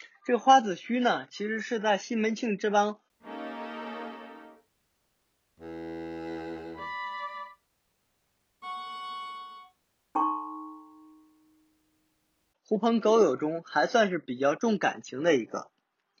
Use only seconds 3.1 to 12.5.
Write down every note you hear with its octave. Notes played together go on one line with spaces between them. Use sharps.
A#3 C#4 D#4 G4 A4 A#4
E2
D5 B5
F#5 C#6
D#4 A4 G5 A#5 C6 C#6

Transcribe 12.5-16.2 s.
狐朋狗友中还算是比较重感情的一个，